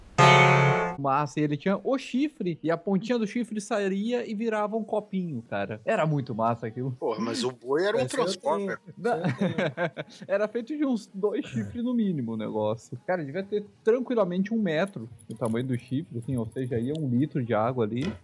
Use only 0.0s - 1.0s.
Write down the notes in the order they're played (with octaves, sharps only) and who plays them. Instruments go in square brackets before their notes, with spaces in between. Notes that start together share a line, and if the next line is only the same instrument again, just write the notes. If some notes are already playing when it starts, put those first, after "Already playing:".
[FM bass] C#3 [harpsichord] F3 [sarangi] F#3 [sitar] G#3 A3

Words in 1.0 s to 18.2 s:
massa. E ele tinha o chifre, e a pontinha do chifre sairia e virava um copinho, cara. Era muito massa aquilo. Porra, mas o boi era um Esse eu Transformer. Era feito de uns dois chifres no mínimo o negócio. Cara, devia ter tranquilamente um metro o tamanho do chifre, assim, ou seja, ia um litro de água ali.